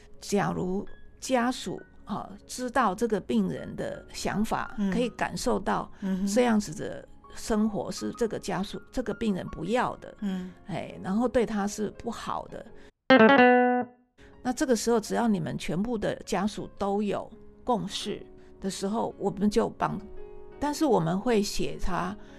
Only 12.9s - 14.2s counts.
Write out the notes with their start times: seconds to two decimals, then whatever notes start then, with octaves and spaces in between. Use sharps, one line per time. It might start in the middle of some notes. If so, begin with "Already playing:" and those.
13.10 C4
13.19 A3
13.29 C#4
13.38 B3